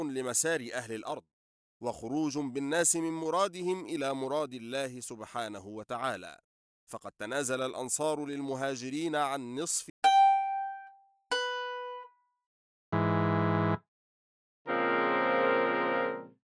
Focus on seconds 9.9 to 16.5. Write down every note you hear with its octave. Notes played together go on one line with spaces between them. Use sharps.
G5
B4
G#2 E3
A#2 C#3 F3 G#3 C4 A#4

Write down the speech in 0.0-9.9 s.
لمسار أهل الأرض وخروج بالناس من مرادهم إلى مراد الله سبحانه وتعالى. فقد تنازل الأنصار للمهاجرين عن نصف